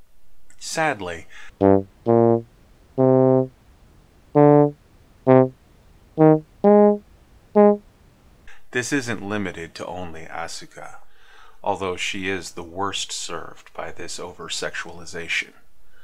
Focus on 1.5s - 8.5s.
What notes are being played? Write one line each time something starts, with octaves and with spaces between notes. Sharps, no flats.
G2
A#2
C3
D3
C3
D#3
G#3
G#3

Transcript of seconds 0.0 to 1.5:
Sadly,